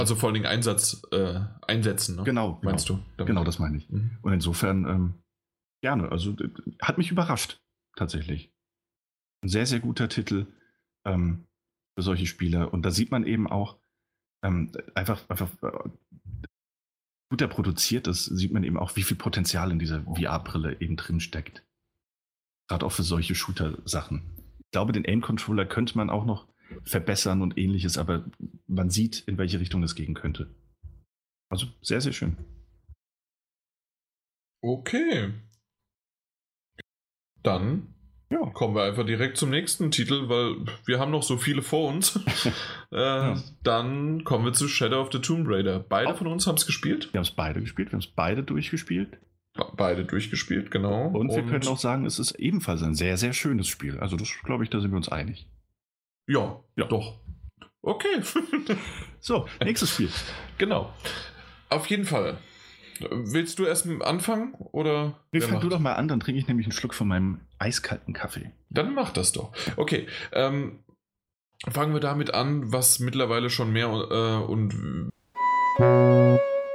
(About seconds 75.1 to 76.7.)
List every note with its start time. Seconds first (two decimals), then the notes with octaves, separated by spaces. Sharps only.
75.37 B5
75.79 B2 C#5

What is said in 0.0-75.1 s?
Also vor allen Dingen Einsatz, äh, einsetzen, ne? Genau, meinst genau. du? Damit? Genau, das meine ich. Mhm. Und insofern ähm, gerne. Also hat mich überrascht, tatsächlich. Ein sehr, sehr guter Titel ähm, für solche Spieler. Und da sieht man eben auch ähm, einfach, einfach äh, guter produziert ist, sieht man eben auch, wie viel Potenzial in dieser VR-Brille eben drin steckt. Gerade auch für solche Shooter-Sachen. Ich glaube, den Aim-Controller könnte man auch noch verbessern und ähnliches, aber man sieht, in welche Richtung es gehen könnte. Also sehr, sehr schön. Okay. Dann Ja. kommen wir einfach direkt zum nächsten Titel, weil wir haben noch so viele vor uns. äh, Dann kommen wir zu Shadow of the Tomb Raider. Beide Oh. von uns haben es gespielt. Wir haben es beide gespielt, wir haben es beide durchgespielt. Be- Beide durchgespielt, genau. Und, wir können auch sagen, es ist ebenfalls ein sehr, sehr schönes Spiel. Also das glaube ich, da sind wir uns einig. Ja, Ja. doch. Okay. So, nächstes Spiel. genau. Auf jeden Fall. Willst du erst anfangen oder? Nee, fang du doch mal an, dann trinke ich nämlich einen Schluck von meinem eiskalten Kaffee. Dann mach das doch. Okay. Ähm, fangen wir damit an, was mittlerweile schon mehr äh, und